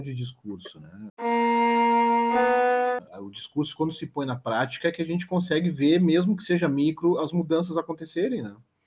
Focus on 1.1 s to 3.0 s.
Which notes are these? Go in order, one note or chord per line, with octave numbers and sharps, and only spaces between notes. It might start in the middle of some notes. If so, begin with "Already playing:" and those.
A#3
B3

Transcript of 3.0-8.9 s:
O discurso, quando se põe na prática, é que a gente consegue ver, mesmo que seja micro, as mudanças acontecerem, né?